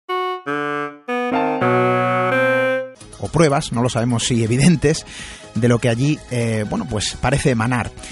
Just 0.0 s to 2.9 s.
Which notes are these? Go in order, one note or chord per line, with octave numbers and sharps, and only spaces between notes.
F#4
D3
B3
D#3 C4 F5 A5
B2 F#3
C4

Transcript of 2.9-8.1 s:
o pruebas, no lo sabemos si evidentes, de lo que allí, eh, bueno, pues parece emanar.